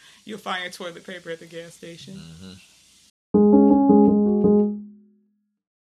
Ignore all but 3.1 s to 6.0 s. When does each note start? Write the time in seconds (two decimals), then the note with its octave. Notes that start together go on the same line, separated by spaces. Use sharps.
3.34 G#3
3.53 C#4
3.70 C#4
3.89 G#3
4.08 G#3
4.26 F#4
4.44 G#3